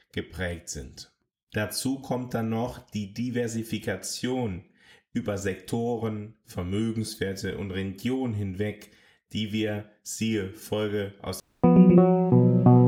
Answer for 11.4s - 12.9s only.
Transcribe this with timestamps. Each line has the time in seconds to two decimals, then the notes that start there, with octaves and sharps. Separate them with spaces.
11.64 F3 B3
11.76 F#3
11.90 F3
11.98 F#3
12.32 B2
12.66 B2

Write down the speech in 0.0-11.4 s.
geprägt sind. Dazu kommt dann noch die Diversifikation über Sektoren, Vermögenswerte und Regionen hinweg, die wir, siehe Folge aus